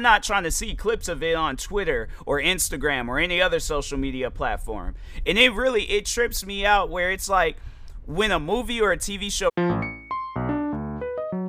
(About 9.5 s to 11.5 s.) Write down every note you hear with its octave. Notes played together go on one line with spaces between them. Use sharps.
F3
A1
C#7
C6
B1
D4
D2
B4
D#5
F#3